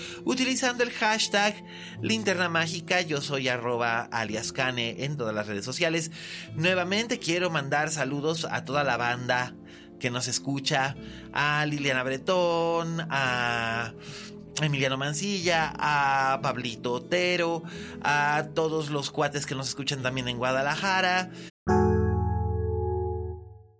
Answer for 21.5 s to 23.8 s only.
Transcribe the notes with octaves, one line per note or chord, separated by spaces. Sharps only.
E2 G#2 F#4 A4 G#5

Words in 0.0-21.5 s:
Utilizando el hashtag linterna mágica, yo soy arroba alias Cane en todas las redes sociales. Nuevamente quiero mandar saludos a toda la banda que nos escucha, a Liliana Bretón, a Emiliano Mancilla, a Pablito Otero, a todos los cuates que nos escuchan también en Guadalajara,